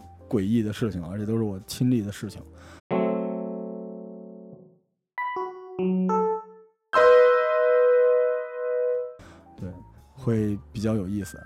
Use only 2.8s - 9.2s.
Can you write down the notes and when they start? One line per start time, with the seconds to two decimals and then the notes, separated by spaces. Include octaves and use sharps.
2.91 F#3 A3 C4
5.18 B5
5.36 F#4
5.79 F#3
6.09 A4
6.93 B4 D#5 C6 E6 G6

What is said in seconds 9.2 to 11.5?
对，会比较有意思。